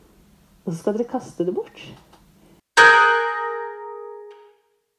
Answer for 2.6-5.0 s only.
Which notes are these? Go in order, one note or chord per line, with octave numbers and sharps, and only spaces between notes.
G#4 A#4 F#6 G6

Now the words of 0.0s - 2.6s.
og så skal dere kaste det bort?